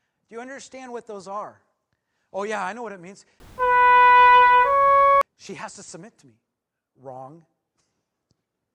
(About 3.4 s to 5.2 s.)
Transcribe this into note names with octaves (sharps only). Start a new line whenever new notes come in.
B4
C#5